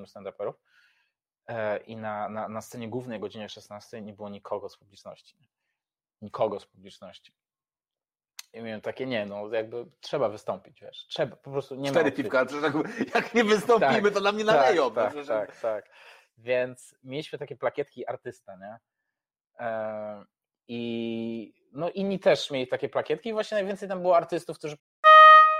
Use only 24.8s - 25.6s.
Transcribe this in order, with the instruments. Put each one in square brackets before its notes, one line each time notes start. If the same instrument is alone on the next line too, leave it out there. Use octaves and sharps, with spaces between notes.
[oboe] D#5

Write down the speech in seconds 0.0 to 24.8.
stand-uperów e, i na, na, na scenie głównej godzinie 16 nie było nikogo z publiczności. Nie? Nikogo z publiczności. I miałem takie, nie, no jakby trzeba wystąpić, wiesz, trzeba, po prostu nie ma Cztery odkrycia. piwka, tak, jak nie wystąpimy, Tak, to nam nie naleją. Tak, no, tak, że- tak, tak. Więc mieliśmy takie plakietki artysta, nie? E, I no inni też mieli takie plakietki i właśnie najwięcej tam było artystów, którzy po